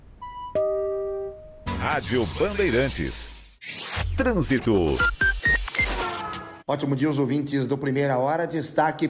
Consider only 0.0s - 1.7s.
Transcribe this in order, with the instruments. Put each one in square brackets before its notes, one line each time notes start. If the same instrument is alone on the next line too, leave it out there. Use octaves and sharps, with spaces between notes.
[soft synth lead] B5
[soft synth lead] G4 [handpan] D#5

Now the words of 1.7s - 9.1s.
Rádio Bandeirantes. Trânsito. Ótimo dia, os ouvintes do Primeira Hora. Destaque